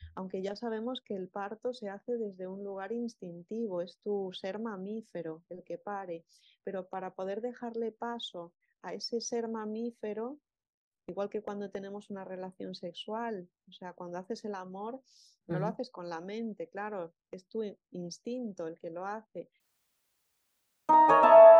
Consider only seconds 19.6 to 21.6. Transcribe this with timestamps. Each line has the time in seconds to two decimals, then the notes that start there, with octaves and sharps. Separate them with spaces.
20.89 D#4 A#5
21.08 A#4 C#5 D#5 G#5
21.23 E5 A5 B5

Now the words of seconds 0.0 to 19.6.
aunque ya sabemos que el parto se hace desde un lugar instintivo, es tu ser mamífero el que pare, pero para poder dejarle paso a ese ser mamífero, Igual que cuando tenemos una relación sexual, o sea, cuando haces el amor, no lo haces con la mente, claro, es tu instinto el que lo hace